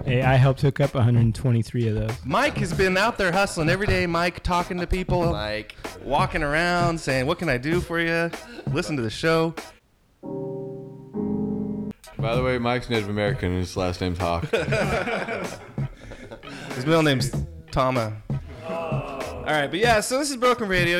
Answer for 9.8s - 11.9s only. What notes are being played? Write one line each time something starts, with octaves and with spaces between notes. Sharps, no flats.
C3 D#3 G3 C#4
F1 F2 D#3 G#3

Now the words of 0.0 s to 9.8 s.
Hey, I helped hook up 123 of those. Mike has been out there hustling every day. Mike talking to people, Mike. walking around, saying, "What can I do for you?" Listen to the show.